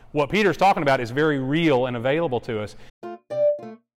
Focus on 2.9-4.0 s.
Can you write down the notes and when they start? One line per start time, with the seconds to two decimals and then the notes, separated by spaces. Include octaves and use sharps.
3.03 A3 F4
3.30 C3 D5 G5
3.59 A3 F4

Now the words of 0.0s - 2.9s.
What Peter's talking about is very real and available to us,